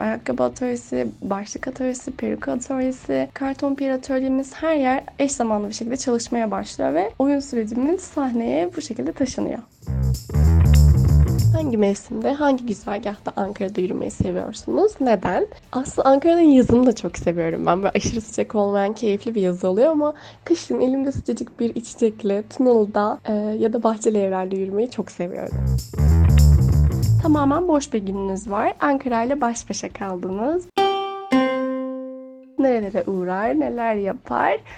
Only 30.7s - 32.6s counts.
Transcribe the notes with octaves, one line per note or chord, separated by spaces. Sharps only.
G4
C4